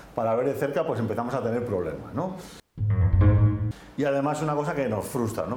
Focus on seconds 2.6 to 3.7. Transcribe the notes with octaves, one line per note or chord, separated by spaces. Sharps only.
G#2
F#2
E2
F#2
G#2
A2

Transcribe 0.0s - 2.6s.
para ver de cerca, pues empezamos a tener problemas, ¿no?